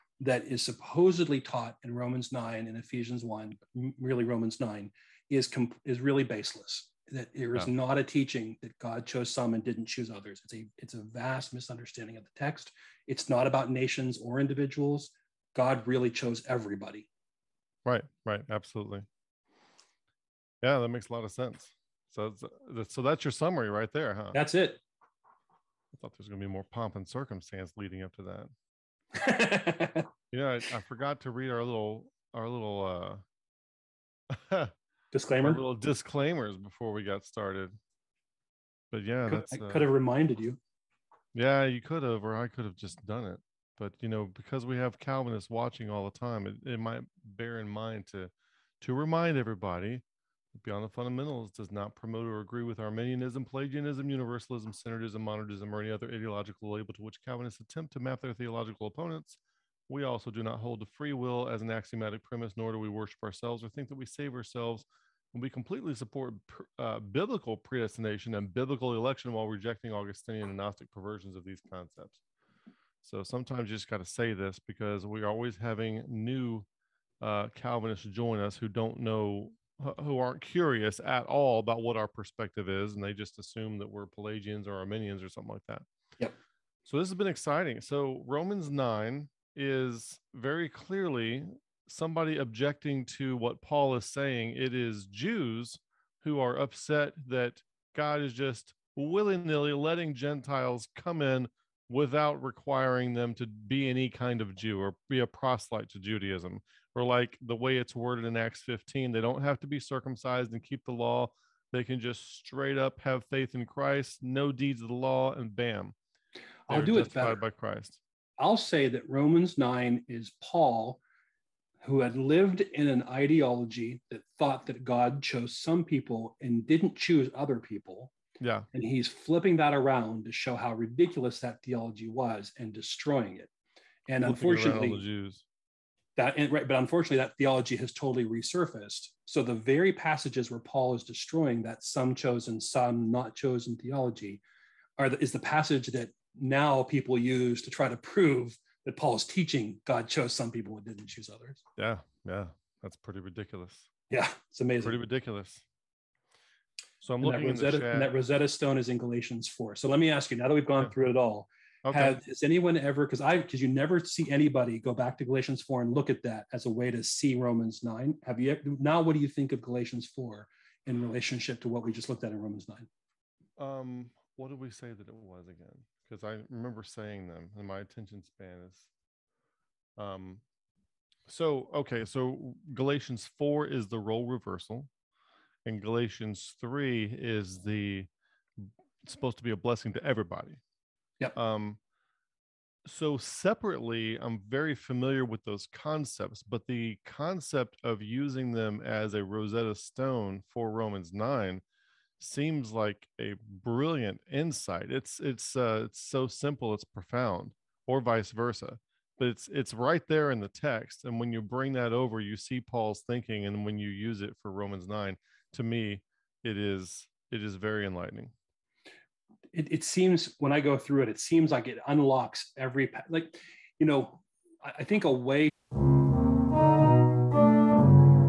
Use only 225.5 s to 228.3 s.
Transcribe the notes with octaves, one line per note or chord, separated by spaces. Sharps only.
C#2 C3
D#2 C3
D3 D#4
B2
A3 D4
G1 C#3